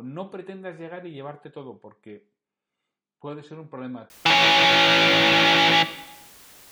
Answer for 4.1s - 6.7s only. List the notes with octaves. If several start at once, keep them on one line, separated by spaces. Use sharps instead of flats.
E3 C#4